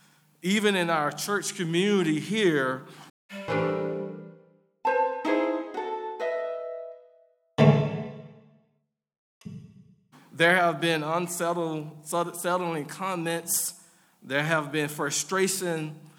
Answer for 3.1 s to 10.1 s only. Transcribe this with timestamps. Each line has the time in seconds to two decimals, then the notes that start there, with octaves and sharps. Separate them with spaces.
3.31 G3
3.48 E3 A3 D4 G4 A#4 C5
4.85 B4 C5 A5
5.25 D#4 E4 G#4 C5
5.74 F#4 A4
6.20 B4 D#5 E5
7.59 D3 E3 G#3 A3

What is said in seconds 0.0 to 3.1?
Even in our church community here,